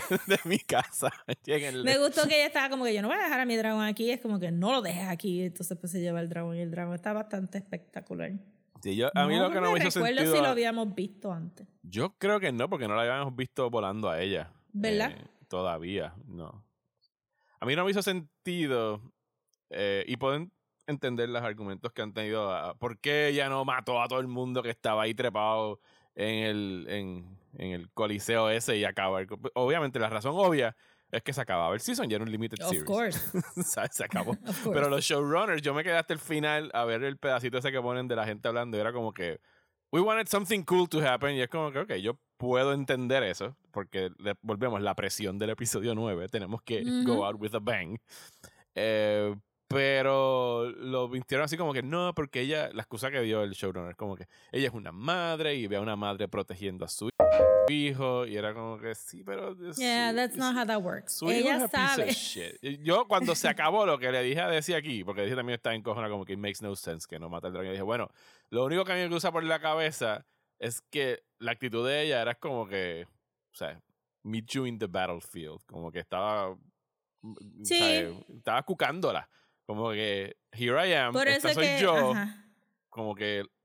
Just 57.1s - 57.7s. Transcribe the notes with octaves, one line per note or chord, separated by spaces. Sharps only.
D#5
C5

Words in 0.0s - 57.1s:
de mi casa. Lléguenle. Me gustó que ella estaba como que yo no voy a dejar a mi dragón aquí, es como que no lo dejes aquí, entonces pues se lleva el dragón y el dragón está bastante espectacular. Sí, yo- a mí lo que no me hizo recuerdo sentido... si lo habíamos visto antes. Yo creo que no, porque no la habíamos visto volando a ella. ¿Verdad? Eh, todavía, no. A mí no me hizo sentido. eh, y pueden. entender los argumentos que han tenido. a- ¿Por qué ella no mató a todo el mundo que estaba ahí trepado en el, en, en el coliseo ese y acaba? el- Obviamente, la razón obvia es que se acababa el season, ya era un limited Of series. course. Se acabó. Of course. Pero los showrunners, yo me quedé hasta el final a ver el pedacito ese que ponen de la gente hablando era como que we wanted something cool to happen y es como que, ok, yo puedo entender eso porque volvemos, la presión del episodio 9, tenemos que Ujú. go out with a bang. Eh, pero lo vistieron así como que no, porque ella, la excusa que dio el showrunner, es como que ella es una madre y ve a una madre protegiendo a su